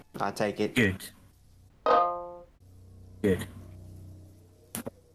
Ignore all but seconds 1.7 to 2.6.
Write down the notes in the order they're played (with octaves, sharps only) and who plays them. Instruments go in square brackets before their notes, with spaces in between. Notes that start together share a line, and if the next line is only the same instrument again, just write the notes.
[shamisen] F3 C5 D#5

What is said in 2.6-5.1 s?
Good.